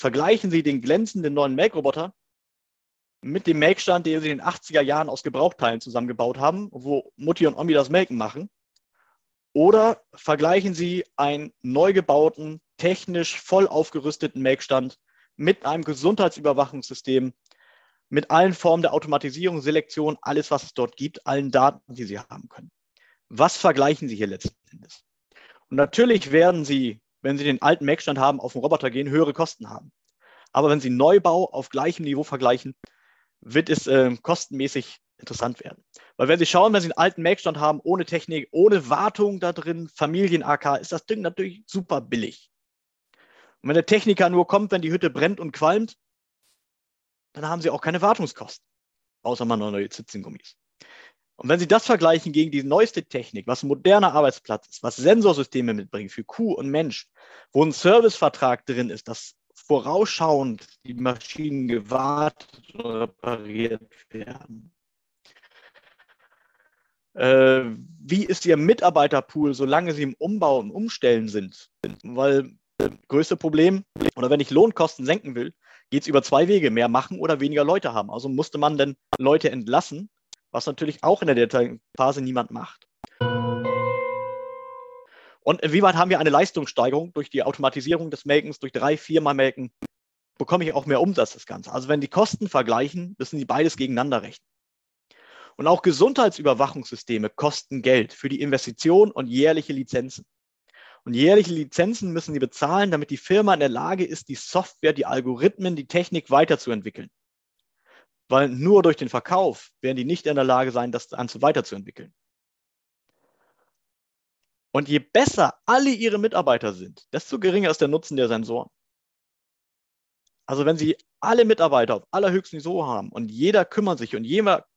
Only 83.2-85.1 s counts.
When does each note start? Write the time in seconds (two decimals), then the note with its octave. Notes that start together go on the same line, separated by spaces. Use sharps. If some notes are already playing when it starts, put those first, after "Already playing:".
83.21 A#2 B4
83.65 B4 C5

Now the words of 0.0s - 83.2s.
Vergleichen Sie den glänzenden neuen Melkroboter mit dem Melkstand, den Sie in den 80er Jahren aus Gebrauchteilen zusammengebaut haben, wo Mutti und Omi das Melken machen. Oder vergleichen Sie einen neu gebauten, technisch voll aufgerüsteten Melkstand mit einem Gesundheitsüberwachungssystem, mit allen Formen der Automatisierung, Selektion, alles, was es dort gibt, allen Daten, die Sie haben können. Was vergleichen Sie hier letzten Endes? Und natürlich werden Sie, wenn Sie den alten Melkstand haben, auf den Roboter gehen, höhere Kosten haben. Aber wenn Sie Neubau auf gleichem Niveau vergleichen, wird es äh, kostenmäßig interessant werden. Weil wenn Sie schauen, wenn Sie einen alten Melkstand haben, ohne Technik, ohne Wartung da drin, Familien-AK, ist das Ding natürlich super billig. Und wenn der Techniker nur kommt, wenn die Hütte brennt und qualmt, dann haben Sie auch keine Wartungskosten, außer man neue Zitzengummis. Und wenn Sie das vergleichen gegen die neueste Technik, was ein moderner Arbeitsplatz ist, was Sensorsysteme mitbringen für Kuh und Mensch, wo ein Servicevertrag drin ist, dass vorausschauend die Maschinen gewartet und repariert werden, äh, wie ist Ihr Mitarbeiterpool, solange Sie im Umbau und Umstellen sind? Weil das größte Problem, oder wenn ich Lohnkosten senken will, geht es über zwei Wege, mehr machen oder weniger Leute haben. Also musste man dann Leute entlassen, was natürlich auch in der Detailphase niemand macht.